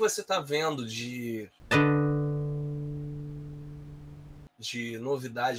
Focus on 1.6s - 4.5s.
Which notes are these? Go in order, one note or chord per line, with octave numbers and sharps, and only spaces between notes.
D3 B4 D#5 A5